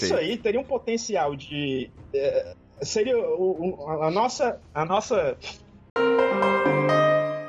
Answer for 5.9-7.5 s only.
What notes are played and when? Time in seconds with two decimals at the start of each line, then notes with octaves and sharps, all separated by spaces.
5.96 C4 A#4
6.19 C5
6.31 G3
6.42 C5
6.65 D3 C5
6.89 D#5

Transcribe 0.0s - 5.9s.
isso aí teria um potencial de. é, seria o, o- a nossa. A nossa.